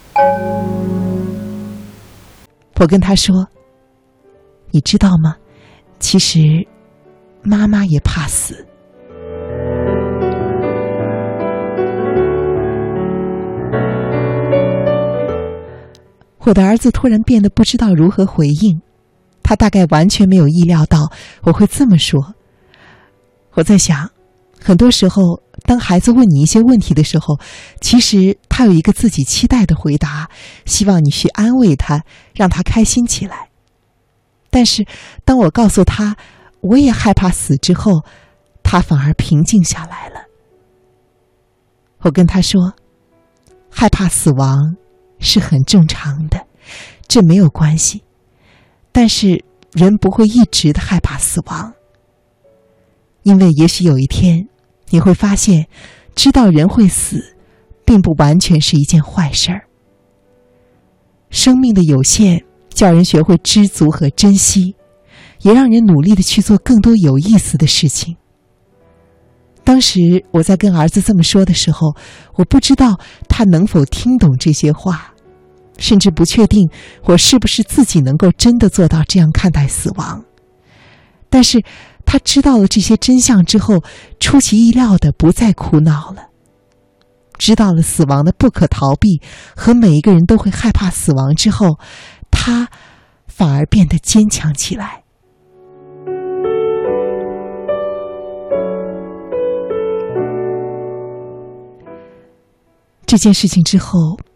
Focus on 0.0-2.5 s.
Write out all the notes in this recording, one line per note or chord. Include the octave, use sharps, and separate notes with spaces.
G#1 F#3 G#3 C#5 G#5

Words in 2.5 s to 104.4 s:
我跟他说：“你知道吗？其实，妈妈也怕死。”我的儿子突然变得不知道如何回应，他大概完全没有意料到我会这么说。我在想，很多时候，当孩子问你一些问题的时候，其实他有一个自己期待的回答，希望你去安慰他，让他开心起来。但是，当我告诉他我也害怕死之后，他反而平静下来了。我跟他说：“害怕死亡。”是很正常的，这没有关系。但是人不会一直的害怕死亡，因为也许有一天你会发现，知道人会死，并不完全是一件坏事儿。生命的有限，叫人学会知足和珍惜，也让人努力的去做更多有意思的事情。当时我在跟儿子这么说的时候，我不知道他能否听懂这些话，甚至不确定我是不是自己能够真的做到这样看待死亡。但是他知道了这些真相之后，出其意料的不再苦恼了。知道了死亡的不可逃避和每一个人都会害怕死亡之后，他反而变得坚强起来。这件事情之后，